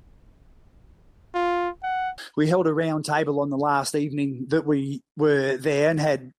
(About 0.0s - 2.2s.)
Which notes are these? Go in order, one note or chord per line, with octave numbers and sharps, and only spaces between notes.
F4
F#5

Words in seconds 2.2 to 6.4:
we held a round table on the last evening that we were there and had